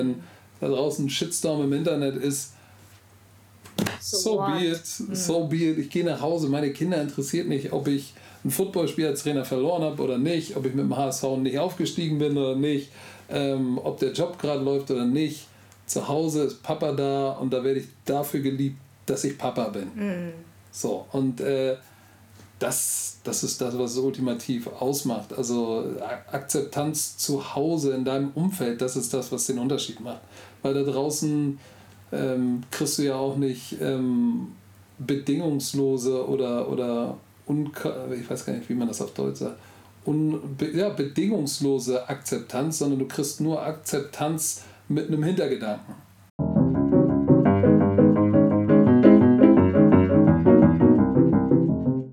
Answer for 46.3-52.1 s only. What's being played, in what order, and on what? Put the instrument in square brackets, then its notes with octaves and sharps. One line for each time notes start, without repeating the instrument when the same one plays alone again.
[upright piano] E1
E2 C3
C#2
C3 D#3 F#3
C#2
C3 D#3 F#3
G2
D#3 G#3 B3
G2
D#3 G#3 B3
G#2
D#3 G#3 C#4
G#2
D#3 G#3 C#4
B2
G#3 C4 E4
B2
G#3 C4 E4
F#2
D#3 G#3 C#4
F#2
D#3 G#3 C#4
E2
B2 F#3 A#3 D#4
E2
B2 F#3 A#3 D#4
C2
C3 E3
C2
C3 E3
F1
C3